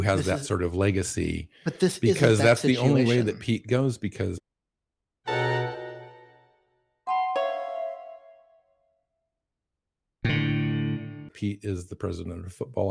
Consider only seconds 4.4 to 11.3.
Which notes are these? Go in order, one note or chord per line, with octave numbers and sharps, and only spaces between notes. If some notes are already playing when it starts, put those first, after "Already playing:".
C#2 B2 A4 F#5 G5 A5 A#5
F#5 A5 B5 C6
C#5 E5 F5
A2 D3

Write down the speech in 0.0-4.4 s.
has This that is- sort of legacy? But this because that that's the only way that. Pete goes because